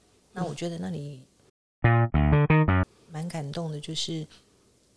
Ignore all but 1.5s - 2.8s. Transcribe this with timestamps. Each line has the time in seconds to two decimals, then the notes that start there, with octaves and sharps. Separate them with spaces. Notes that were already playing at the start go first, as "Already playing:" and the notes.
1.84 A#2
2.14 D2
2.32 D3
2.50 D#3
2.68 F#2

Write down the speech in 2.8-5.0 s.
蛮感动的，就是